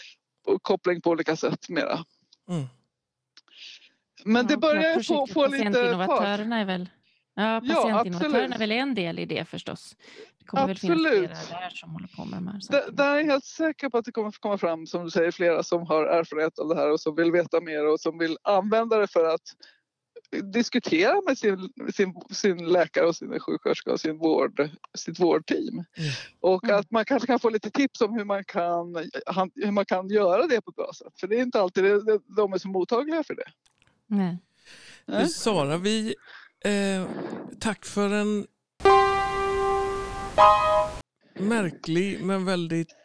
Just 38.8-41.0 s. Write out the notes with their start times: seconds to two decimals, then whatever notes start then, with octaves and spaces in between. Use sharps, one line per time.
38.85 G4 G5 C6
40.38 D#5 G#5 B5 C6 D#6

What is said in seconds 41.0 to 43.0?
märklig men väldigt